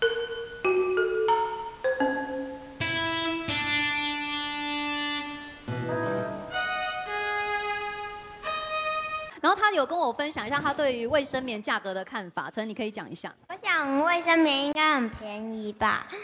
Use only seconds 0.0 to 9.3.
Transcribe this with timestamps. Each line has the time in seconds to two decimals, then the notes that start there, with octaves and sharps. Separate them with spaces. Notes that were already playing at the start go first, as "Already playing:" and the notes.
0.02 A#4
0.65 F#4
0.97 A4
1.28 A#5
1.84 C5
2.00 C#4
2.81 E4
3.49 D4
5.68 B2 E3
5.89 D#4 E4
6.03 D3 G3
6.51 D#5 F#5
7.07 G#4
8.43 D#5